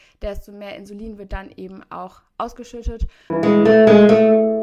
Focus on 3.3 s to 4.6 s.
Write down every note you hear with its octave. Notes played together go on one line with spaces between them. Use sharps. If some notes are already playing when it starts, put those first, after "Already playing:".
Already playing: G2 E3
G#3
A3
G#3
A3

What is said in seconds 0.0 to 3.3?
desto mehr Insulin wird dann eben auch ausgeschüttet